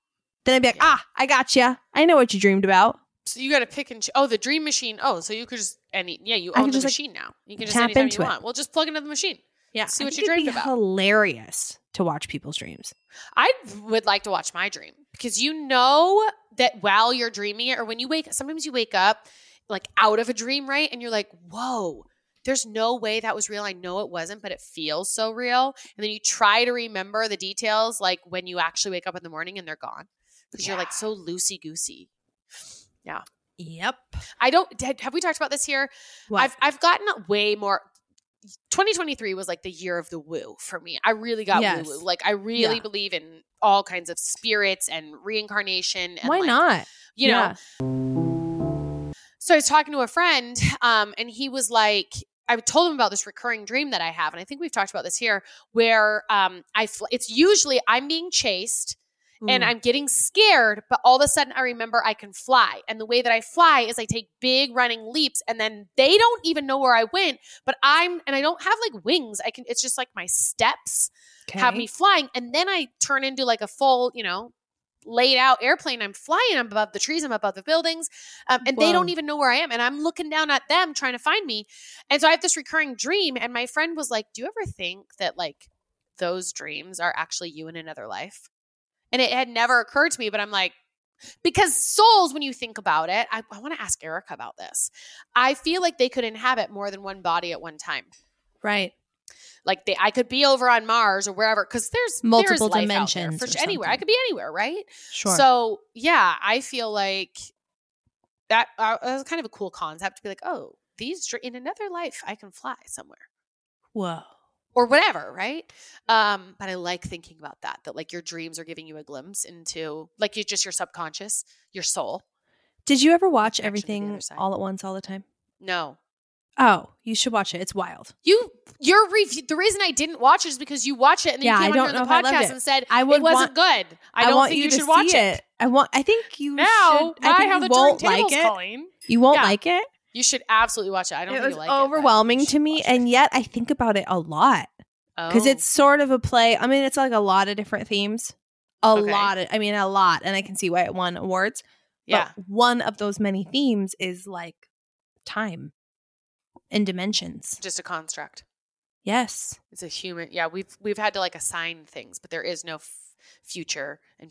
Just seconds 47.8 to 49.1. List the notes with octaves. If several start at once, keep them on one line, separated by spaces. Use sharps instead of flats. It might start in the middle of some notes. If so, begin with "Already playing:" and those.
Already playing: C3
E3
D2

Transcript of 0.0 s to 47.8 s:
Then I'd be like, ah, I got you. I know what you dreamed about. So you got to pick and. Ch- oh, the dream machine. Oh, so you could just any yeah, you I own could the just, like, machine now. You can just tap anytime into you it. want. Well, just plug into the machine. Yeah. See I what think you it'd dreamed be about. hilarious to watch people's dreams. I would like to watch my dream because you know that while you're dreaming it, or when you wake, sometimes you wake up like out of a dream, right? And you're like, whoa, there's no way that was real. I know it wasn't, but it feels so real. And then you try to remember the details, like when you actually wake up in the morning and they're gone because you're like so loosey goosey. Yep. I don't, have we talked about this here? What? I've, I've gotten way more. 2023 was like the year of the woo for me. I really got Yes. woo woo. Like I really Yeah. believe in all kinds of spirits and reincarnation. And Why like, not? You know. Yeah.